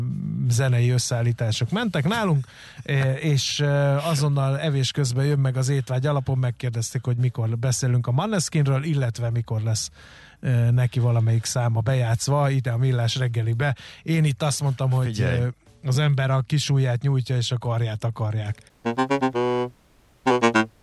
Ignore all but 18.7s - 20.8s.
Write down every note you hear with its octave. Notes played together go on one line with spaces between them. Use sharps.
A#2
C3
C#3
C3
B2
C3
B2
A#2
A2